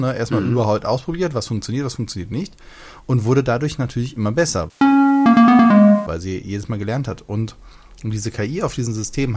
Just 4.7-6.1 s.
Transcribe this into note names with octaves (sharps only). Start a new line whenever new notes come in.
C#4
A#3
A#3
B3
A#3
G#3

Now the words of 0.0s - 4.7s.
ne? erstmal mhm. überhaupt ausprobiert, was funktioniert, was funktioniert nicht und wurde dadurch natürlich immer besser,